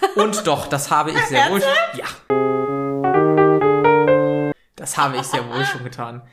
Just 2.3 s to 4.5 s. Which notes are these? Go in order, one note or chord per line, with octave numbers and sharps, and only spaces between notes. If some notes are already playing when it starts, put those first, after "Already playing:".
Already playing: C3 G#4
C#3
F#4
D#3 G4
G4
D3 G#4
A#4
C5